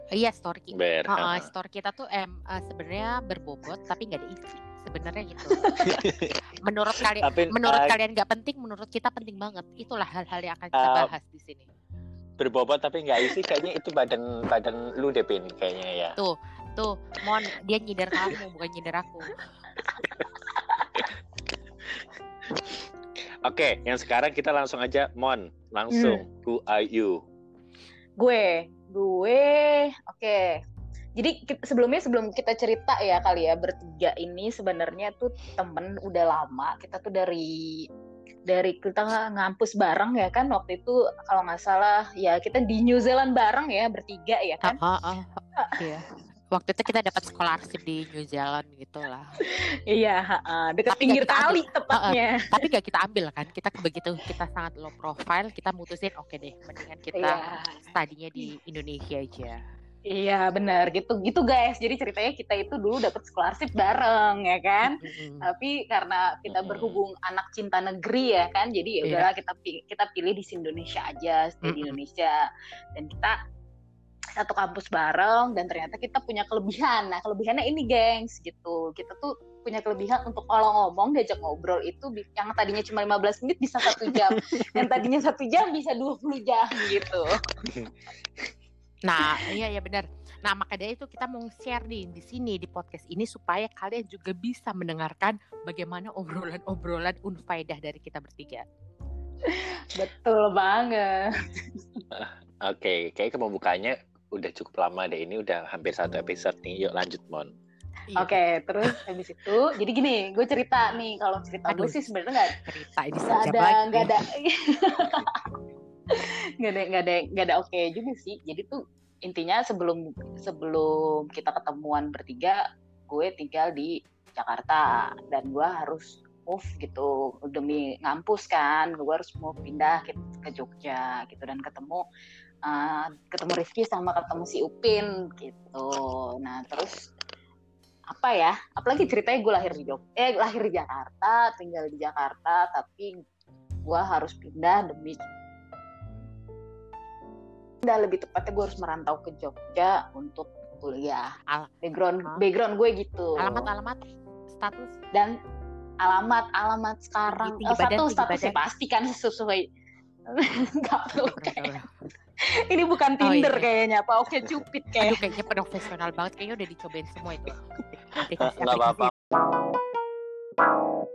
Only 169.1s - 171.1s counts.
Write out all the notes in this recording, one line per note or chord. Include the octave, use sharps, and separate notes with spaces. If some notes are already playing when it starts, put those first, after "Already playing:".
C#2 C#3 E3 B3
B4
B4
A#4
G#2 D#3 A#3 C#4 E4 B4